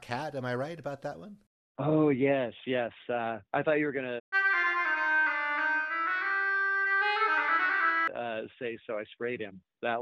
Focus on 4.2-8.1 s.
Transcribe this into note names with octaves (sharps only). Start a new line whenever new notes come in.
G4
G4
F4
F4
F4
D#4
D#4
D4
D#4
E4
F#4
G4
G4
G#4
A4
D#4
D4
E4
F#4
G4
E4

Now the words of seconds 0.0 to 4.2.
Cat. Am I right about that one? Oh yes, yes. Uh, I thought you were gonna